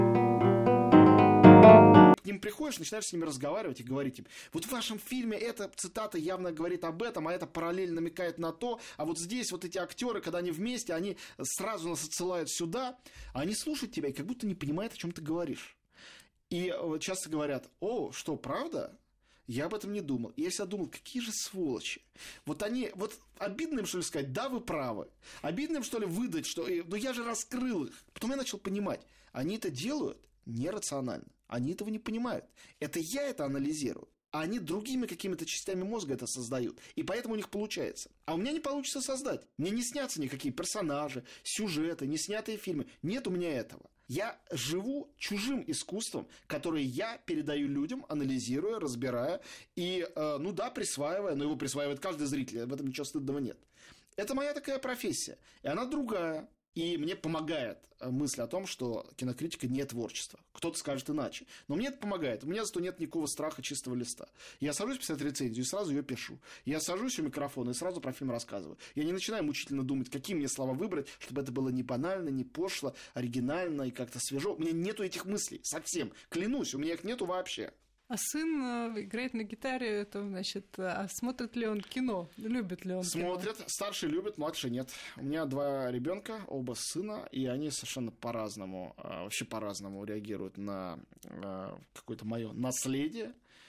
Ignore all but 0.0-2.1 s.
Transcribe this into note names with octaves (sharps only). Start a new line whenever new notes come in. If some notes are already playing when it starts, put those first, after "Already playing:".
Already playing: A#2 G3
B3
A#2 G3
B3
G#2 D#3 F#3 C4
C4
B3
G#2 D#3 F#3 A#3
A3
A#3
D#3 F#3 D4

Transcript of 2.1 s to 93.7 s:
к ним приходишь, начинаешь с ними разговаривать и говорить им, вот в вашем фильме эта цитата явно говорит об этом, а это параллельно намекает на то, а вот здесь вот эти актеры, когда они вместе, они сразу нас отсылают сюда, а они слушают тебя и как будто не понимают, о чем ты говоришь. И часто говорят, о, что, правда? Я об этом не думал. Я всегда думал, какие же сволочи. Вот они, вот обидно им, что ли, сказать, да, вы правы. Обидно им, что ли, выдать, что, ну я же раскрыл их. Потом я начал понимать, они это делают нерационально. Они этого не понимают. Это я это анализирую. А они другими какими-то частями мозга это создают. И поэтому у них получается. А у меня не получится создать. Мне не снятся никакие персонажи, сюжеты, не снятые фильмы. Нет у меня этого. Я живу чужим искусством, которое я передаю людям, анализируя, разбирая и, э, ну да, присваивая, но его присваивает каждый зритель, в этом ничего стыдного нет. Это моя такая профессия, и она другая. И мне помогает э, мысль о том, что кинокритика не творчество. Кто-то скажет иначе. Но мне это помогает. У меня зато нет никакого страха чистого листа. Я сажусь писать рецензию и сразу ее пишу. Я сажусь у микрофона и сразу про фильм рассказываю. Я не начинаю мучительно думать, какие мне слова выбрать, чтобы это было не банально, не пошло, оригинально и как-то свежо. У меня нету этих мыслей совсем. Клянусь, у меня их нету вообще. А сын э, играет на гитаре, это значит, а смотрит ли он кино? Любит ли он Смотрит. кино? Старший любит, младший нет. У меня два ребенка, оба сына, и они совершенно по-разному, а, вообще по-разному реагируют на какое-то мое наследие.